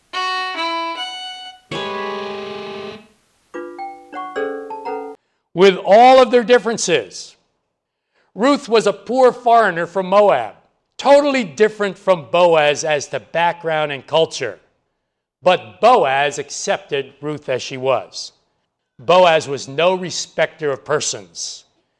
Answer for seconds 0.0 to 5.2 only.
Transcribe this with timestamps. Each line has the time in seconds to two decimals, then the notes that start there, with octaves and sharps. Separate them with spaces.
0.13 F#4
0.56 E4
0.96 F#5
1.72 G#3 A3 G4 G#4 B4 C#5
3.54 D4 F4 B4 D6
3.79 G5
4.13 D4 C#5 F#5 C#6
4.36 C#4 G#4 A4 C5 D5 E6
4.70 A5
4.85 C#4 A4 B4 F#5 A#5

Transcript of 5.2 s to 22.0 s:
with all of their differences. Ruth was a poor foreigner from Moab, totally different from Boaz as to background and culture. But Boaz accepted Ruth as she was. Boaz was no respecter of persons.